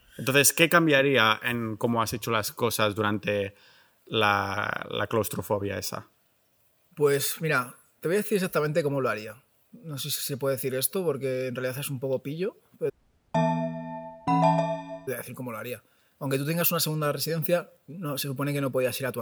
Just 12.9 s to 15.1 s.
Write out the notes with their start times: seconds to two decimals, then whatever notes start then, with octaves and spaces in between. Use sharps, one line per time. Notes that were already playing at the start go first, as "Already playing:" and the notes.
13.34 E3 B3 E5 A5
14.27 E3 C#4 F#5 B5
14.42 E5 A5
14.58 E5 A5